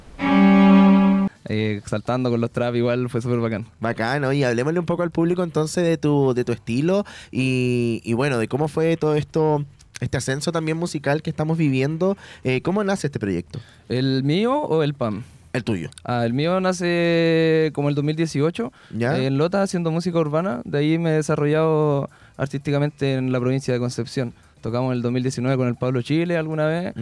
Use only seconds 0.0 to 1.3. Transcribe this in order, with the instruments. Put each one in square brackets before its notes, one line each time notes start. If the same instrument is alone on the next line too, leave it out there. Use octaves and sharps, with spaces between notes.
[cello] G3 C#4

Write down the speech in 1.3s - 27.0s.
eh, saltando con los trap igual, fue súper bacán. Bacán, oye, hablemosle un poco al público entonces de tu, de tu estilo y, y bueno, de cómo fue todo esto, este ascenso también musical que estamos viviendo. Eh, ¿Cómo nace este proyecto? ¿El mío o el PAM? El tuyo. Ah, el mío nace como el 2018, ¿Ya? en Lota haciendo música urbana. De ahí me he desarrollado artísticamente en la provincia de Concepción. Tocamos en el 2019 con el Pablo Chile alguna vez.